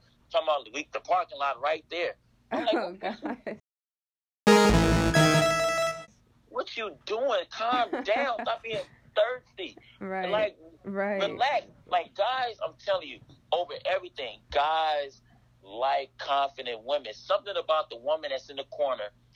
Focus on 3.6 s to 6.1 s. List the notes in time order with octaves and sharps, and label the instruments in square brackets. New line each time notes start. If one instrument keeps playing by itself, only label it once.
[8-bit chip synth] G#3 G#4 A#4
A1 E3
D#3 E5 G#6
E5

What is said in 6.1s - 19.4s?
what you doing? Calm down. Stop being thirsty. Right. Like, right. Relax. Like guys, I'm telling you, over everything, guys like confident women. Something about the woman that's in the corner